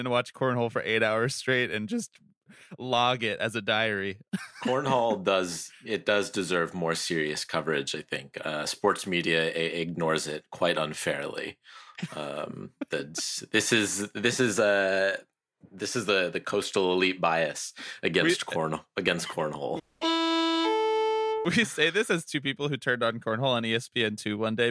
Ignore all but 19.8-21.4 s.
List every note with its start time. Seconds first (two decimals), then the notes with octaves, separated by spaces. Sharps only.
20.02 E4
20.65 A4